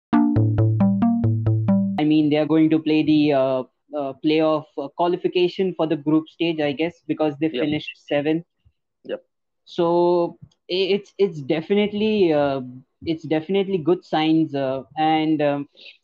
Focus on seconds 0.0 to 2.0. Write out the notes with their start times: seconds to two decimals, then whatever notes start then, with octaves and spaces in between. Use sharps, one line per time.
0.13 A#3 D4
0.36 A2
0.58 A2
0.80 G3
1.02 A#3
1.24 A2
1.47 A2
1.68 G3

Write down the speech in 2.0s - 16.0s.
I mean they are going to play the uh, uh, playoff uh, qualification for the group stage, I guess, because they Yep. finished seventh. Yep. So it's it's definitely uh, it's definitely good signs, uh, and um,